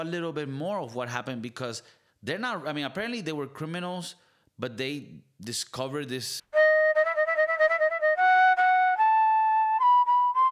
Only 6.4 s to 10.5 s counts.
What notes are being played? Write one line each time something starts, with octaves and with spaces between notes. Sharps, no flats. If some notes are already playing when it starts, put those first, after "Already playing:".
D#5
D#5
E5
D#5
E5
D#5
E5
D#5
E5
D#5
E5
D#5
F#5
F#5
A5
C6
B5
B5
C6